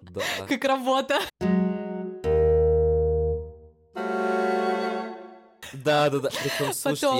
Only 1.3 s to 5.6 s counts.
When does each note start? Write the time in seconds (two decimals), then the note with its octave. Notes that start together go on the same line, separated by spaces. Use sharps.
1.41 F#3 G#3
2.24 D#2
3.97 G3 A3 F4 F#4 C5 C#5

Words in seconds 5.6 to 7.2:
Да, да, да. Причем Слушай, Потом...